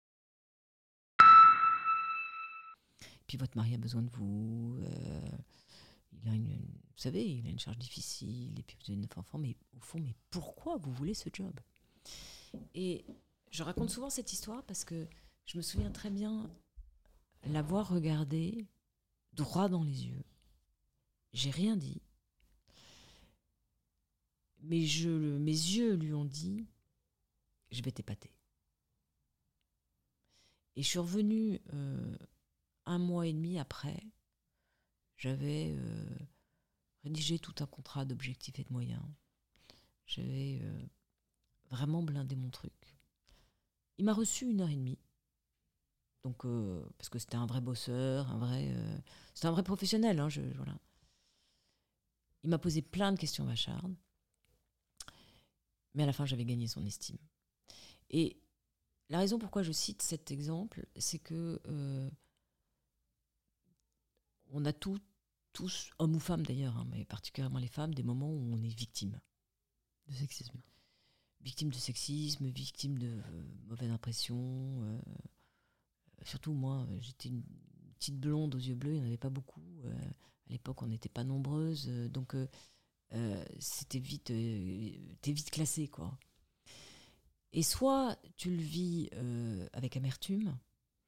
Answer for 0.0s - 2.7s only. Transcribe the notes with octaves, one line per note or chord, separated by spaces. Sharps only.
E6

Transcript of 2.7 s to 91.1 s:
puis votre mari a besoin de vous. il a une, vous savez, il a une charge difficile, et puis vous avez neuf enfants, mais au fond, mais pourquoi vous voulez ce job? Et je raconte souvent cette histoire parce que je me souviens très bien l'avoir regardé droit dans les yeux. J'ai rien dit. Mais je, mes yeux lui ont dit Je vais t'épater. Et je suis revenue euh, un mois et demi après. J'avais euh, rédigé tout un contrat d'objectifs et de moyens. J'avais euh, vraiment blindé mon truc. Il m'a reçu une heure et demie. Donc, parce que c'était un vrai bosseur, un vrai, c'était un vrai professionnel. Hein. Il m'a posé plein de questions vachardes, mais à la fin, j'avais gagné son estime. Et la raison pourquoi je cite cet exemple, c'est que euh, on a tous, hommes ou femmes d'ailleurs, hein, mais particulièrement les femmes, des moments où on est victime de sexisme. Victime de sexisme, victime de mauvaise impression surtout moi, j'étais une petite blonde aux yeux bleus, il n'y en avait pas beaucoup. Euh, à l'époque, on n'était pas nombreuses, euh, donc euh, c'était vite, t'es vite classé, quoi. Et soit tu le vis avec amertume,